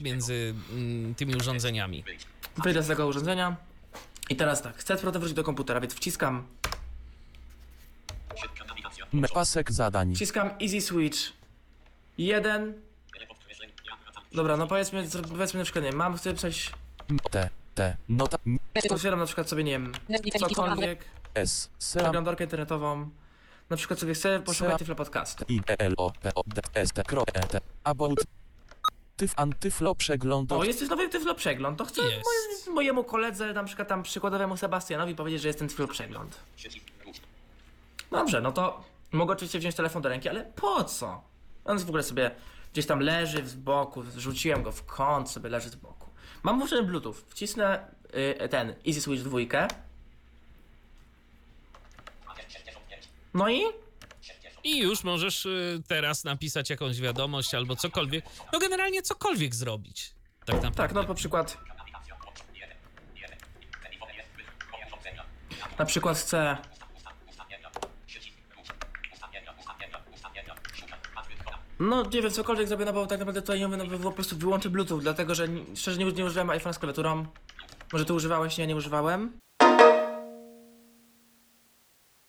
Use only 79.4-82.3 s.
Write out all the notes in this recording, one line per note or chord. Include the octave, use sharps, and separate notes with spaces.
B3 D#4 F4
A#3 D#5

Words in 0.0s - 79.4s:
między mm, tymi urządzeniami. Wyjdę z tego urządzenia. I teraz tak, chcę z powrotem wrócić do komputera, więc wciskam, Pasek zadań. wciskam Easy Switch 1. Wiele podkreśleń. Ja wracam. Dobra, no powiedzmy, powiedzmy na przykład, nie mam, chcę przejść, M- T. T. Nota. M- otwieram na przykład sobie, nie wiem, cokolwiek, S. Przeglądarkę internetową, na przykład sobie chcę poszukać Tyflo Podcast. I E L O P O D S T Kro E T. About. Tyf Antyflo przegląd. O, jest też nowy Tyflo Przegląd, to chcę Jest. moje, mojemu koledze, na przykład tam przykładowemu Sebastianowi powiedzieć, że jest ten Tyflo Przegląd. Dobrze, no to mogę oczywiście wziąć telefon do ręki, ale po co? On w ogóle sobie gdzieś tam leży z boku, rzuciłem go w kąt, sobie leży z boku. Mam włączony Bluetooth, wcisnę y, ten Easy Switch 2, no i 60. I już możesz y, teraz napisać jakąś wiadomość albo cokolwiek. No generalnie cokolwiek zrobić. Tak naprawdę. tak, no po przykład, na przykład chcę, no nie wiem, cokolwiek zrobię, no bo tak naprawdę tutaj nie mówię, no po prostu wyłączę Bluetooth, dlatego że szczerze nie, nie używałem iPhone'a z klawiaturą. Może ty używałeś, nie, nie używałem.